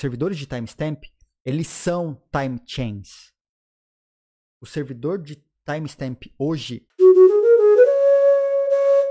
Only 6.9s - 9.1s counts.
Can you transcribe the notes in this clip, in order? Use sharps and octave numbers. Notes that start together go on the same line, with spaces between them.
F#4
F#4
G#4
A#4
G#4
B4
C#5
C#5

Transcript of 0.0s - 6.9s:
servidores de timestamp, eles são time chains. O servidor de timestamp hoje,